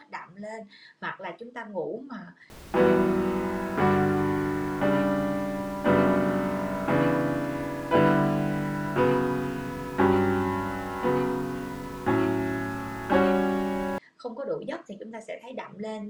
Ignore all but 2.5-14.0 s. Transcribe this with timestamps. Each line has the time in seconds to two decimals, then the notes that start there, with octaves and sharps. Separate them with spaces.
2.74 F#2 E3 G3 B3 F#4
3.77 G2 D3 G3 D4 F#4
4.81 C#3 G3 D4
5.84 F#2 C#3 G3 B3 D4
6.88 C#3 E3 B3 D4
7.91 D3 G3 B3 E4 B4
8.96 C#3 F#3 B3
9.98 G2 F#3 C#4 G4
11.03 C#3 F#3 B3
12.06 A2 F#3 C#4
13.10 G3 C#4 F#4 C#5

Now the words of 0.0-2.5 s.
đậm lên, hoặc là chúng ta ngủ mà